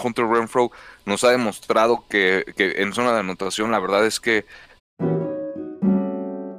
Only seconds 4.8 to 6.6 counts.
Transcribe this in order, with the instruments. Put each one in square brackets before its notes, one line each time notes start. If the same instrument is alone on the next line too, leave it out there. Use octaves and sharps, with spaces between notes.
[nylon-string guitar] A#2 E3 B3 C#4 F#4 G4
D#4 C#5
D#4 F#4
G3 A3 C4 C#4 F#4